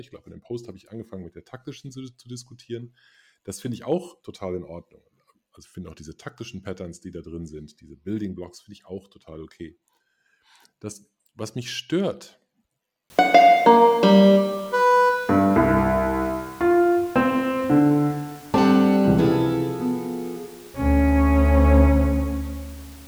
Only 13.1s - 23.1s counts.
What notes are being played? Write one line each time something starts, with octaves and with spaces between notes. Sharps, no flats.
F#5
F5
A#3
G3
B4
G2
C2
F4
C4
D3
G3 C4 D4 A4 F#5 A5 D6
C#2 E3
C3 F3 E4 G#4 A4 B4
B3
D2 C#4